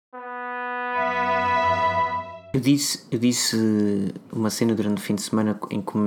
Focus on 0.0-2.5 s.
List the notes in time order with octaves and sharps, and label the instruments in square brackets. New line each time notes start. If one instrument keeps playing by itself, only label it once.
[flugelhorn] B3
[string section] F#2 E5 [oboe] B5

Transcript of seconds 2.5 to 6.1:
Eu disse, eu disse uma cena durante o fim de semana em,